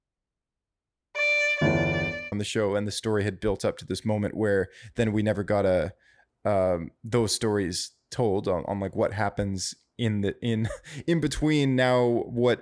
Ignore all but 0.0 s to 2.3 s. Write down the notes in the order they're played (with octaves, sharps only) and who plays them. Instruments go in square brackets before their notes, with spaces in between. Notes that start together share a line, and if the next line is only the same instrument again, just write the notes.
[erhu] D5
[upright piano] G1 E2 [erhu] D5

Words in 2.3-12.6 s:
in the show, and the story had built up to this moment where then we never got a um, those stories told on, on like what happens in the in in between now what